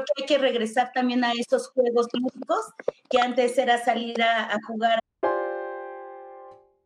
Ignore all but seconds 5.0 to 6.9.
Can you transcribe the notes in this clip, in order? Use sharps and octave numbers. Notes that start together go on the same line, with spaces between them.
F4 G4 C5 D5 G#5 C6